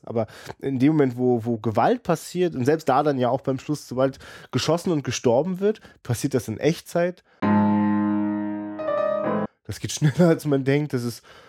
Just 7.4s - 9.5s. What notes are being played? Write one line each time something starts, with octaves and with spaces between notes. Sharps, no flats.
G#2 F3 G#3
D#5
D5
D#5
A2 E3 G#3 C4